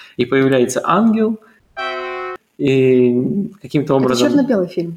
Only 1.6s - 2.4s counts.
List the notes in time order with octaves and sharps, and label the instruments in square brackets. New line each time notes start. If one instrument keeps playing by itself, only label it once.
[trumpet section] C4 F#4 E5 G5